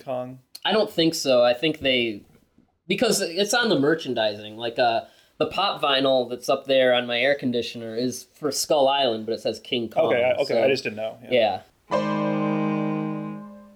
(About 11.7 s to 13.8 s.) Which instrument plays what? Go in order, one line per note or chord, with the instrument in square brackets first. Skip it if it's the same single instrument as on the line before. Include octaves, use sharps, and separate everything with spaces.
[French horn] D#3 [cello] G#3 [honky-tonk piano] C5 D5 B5